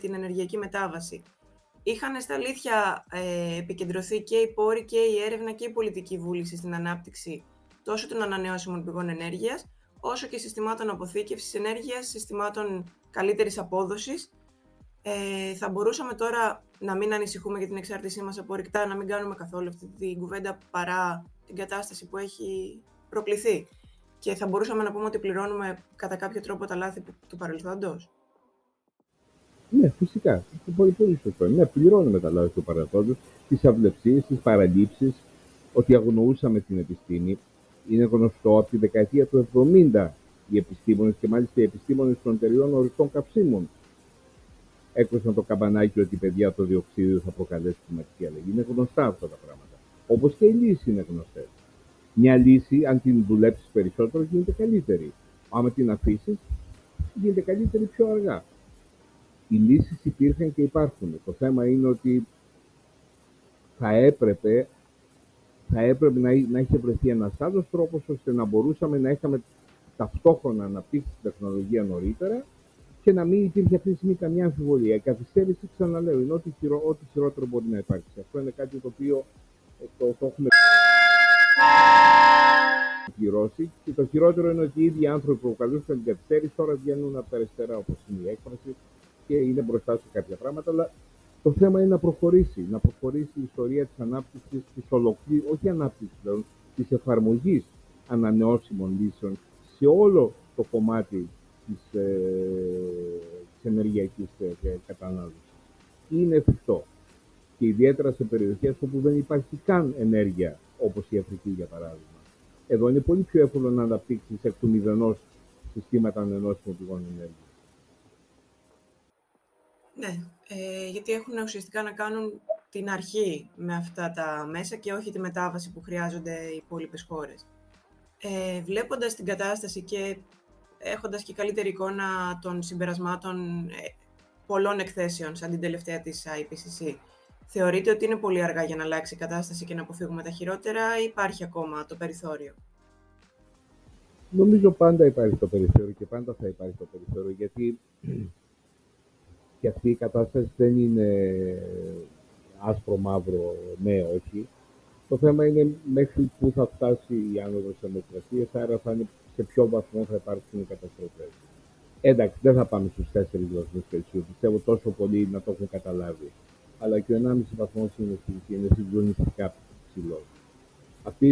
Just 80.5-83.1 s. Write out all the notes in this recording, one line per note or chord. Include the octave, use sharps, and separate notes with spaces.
F5 G#6
C4 D4 A#5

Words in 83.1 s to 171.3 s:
πληρώσει. Και το χειρότερο είναι ότι οι ίδιοι άνθρωποι που προκαλούσαν την καθυστέρηση τώρα βγαίνουν από τα αριστερά, όπως είναι η έκφραση, και είναι μπροστά σε κάποια πράγματα. Αλλά το θέμα είναι να προχωρήσει. Να προχωρήσει η ιστορία της ανάπτυξης, της ολοκλήρωσης, όχι ανάπτυξης πλέον, της εφαρμογής ανανεώσιμων λύσεων σε όλο το κομμάτι της, ε, της ενεργειακής ε, κατανάλωσης. Είναι εφικτό. Και ιδιαίτερα σε περιοχές όπου δεν υπάρχει καν ενέργεια, όπως η Αφρική για παράδειγμα. Εδώ είναι πολύ πιο εύκολο να αναπτύξεις εκ του μηδενός συστήματα ανενώσιμων πηγών ενέργειας. Ναι, ε, γιατί έχουν ουσιαστικά να κάνουν την αρχή με αυτά τα μέσα και όχι τη μετάβαση που χρειάζονται οι υπόλοιπες χώρες. Ε, βλέποντας την κατάσταση και έχοντας και καλύτερη εικόνα των συμπερασμάτων ε, πολλών εκθέσεων, σαν την τελευταία της IPCC, θεωρείτε ότι είναι πολύ αργά για να αλλάξει η κατάσταση και να αποφύγουμε τα χειρότερα ή υπάρχει ακόμα το περιθώριο; Νομίζω πάντα υπάρχει το περιθώριο και πάντα θα υπάρχει το περιθώριο, γιατί και αυτή η κατάσταση δεν είναι άσπρο, μαύρο, ναι, όχι. Το θέμα είναι μέχρι πού θα φτάσει η άνοδος της δημοκρατίας, άρα θα είναι σε ποιο βαθμό θα υπάρξουν οι καταστροφές. Εντάξει, δεν θα πάμε στους 4 βαθμούς Κελσίου. Πιστεύω τόσο πολύ να το έχουν καταλάβει. Αλλά και ο 1,5 βαθμός είναι, είναι συγκλονιστικά ψηλό. Αυτή